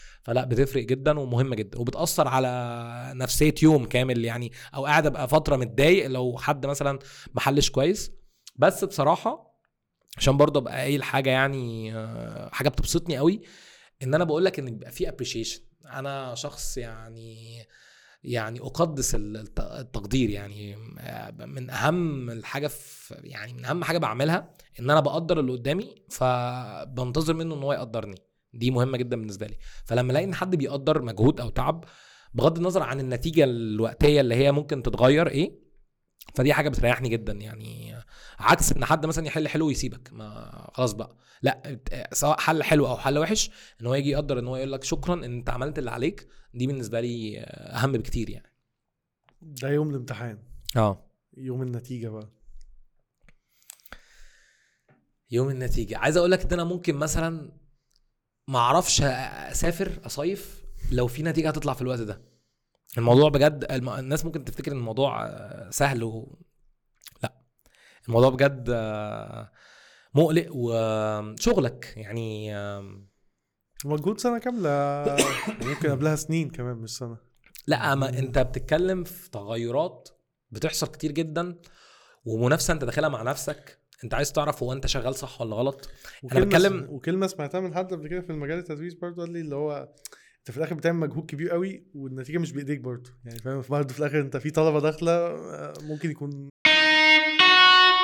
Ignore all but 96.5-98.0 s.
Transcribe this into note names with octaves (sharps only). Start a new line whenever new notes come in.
D#4
F#4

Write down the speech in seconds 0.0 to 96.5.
فلا بتفرق جدا ومهمة جدا وبتأثر على نفسية يوم كامل يعني أو قاعد ابقى فترة متضايق لو حد مثلا ما حلش كويس. بس بصراحة عشان برضه أبقى قايل حاجة يعني حاجة بتبسطني قوي إن أنا بقول لك إن بيبقى في ابريشيشن أنا شخص يعني يعني أقدس التقدير يعني من أهم الحاجة في يعني من أهم حاجة بعملها إن أنا بقدر اللي قدامي فبنتظر منه إن هو يقدرني. دي مهمة جدا بالنسبة لي. فلما ألاقي إن حد بيقدر مجهود أو تعب بغض النظر عن النتيجة الوقتية اللي هي ممكن تتغير إيه فدي حاجة بتريحني جدا يعني عكس إن حد مثلا يحل حلو ويسيبك. ما خلاص بقى. لا سواء حل حلو أو حل وحش إن هو يجي يقدر إن هو يقول لك شكرا ان أنت عملت اللي عليك دي بالنسبة لي أهم بكتير يعني. ده يوم الامتحان. آه. يوم النتيجة بقى. يوم النتيجة. عايز أقول لك إن أنا ممكن مثلا ما أعرفش أسافر أصيف لو في نتيجة هتطلع في الوقت ده. الموضوع بجد الناس ممكن تفتكر إن الموضوع سهل الموضوع بجد مقلق وشغلك يعني مجهود سنة كاملة. ممكن قبلها سنين كمان مش سنة. لا ما انت بتتكلم في تغيرات بتحصل كتير جدا ومنافسة انت داخلها مع نفسك. انت عايز تعرف هو انت شغال صح ولا غلط. أنا بتكلم وكلمة سمعتها من حد قبل كده في المجال التدريس برضه قال لي اللي هو انت في الآخر بتعمل مجهود كبير قوي والنتيجة مش بإيديك برضه. يعني فاهم؟ برضه في الآخر انت في طلبة داخلة ممكن يكون